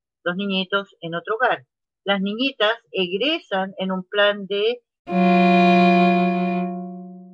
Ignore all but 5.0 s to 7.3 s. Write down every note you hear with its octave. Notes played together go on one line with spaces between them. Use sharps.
F#3 F4